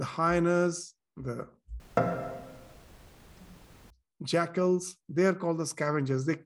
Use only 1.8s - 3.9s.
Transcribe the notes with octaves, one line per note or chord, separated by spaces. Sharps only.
C3 D#3 A#3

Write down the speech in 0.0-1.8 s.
hyenas, the